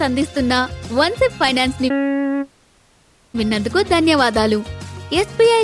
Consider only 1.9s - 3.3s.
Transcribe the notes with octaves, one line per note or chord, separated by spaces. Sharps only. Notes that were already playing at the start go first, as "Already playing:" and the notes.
Already playing: C#4